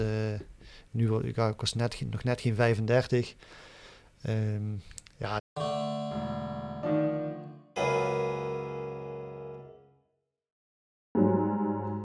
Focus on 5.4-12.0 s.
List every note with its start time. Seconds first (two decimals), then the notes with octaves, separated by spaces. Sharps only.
5.57 D3 A3
6.11 E1
6.83 D#3 F3 D4
7.76 C#2 F#2 A#3 G#4 B4
11.15 G#2 F#3 G3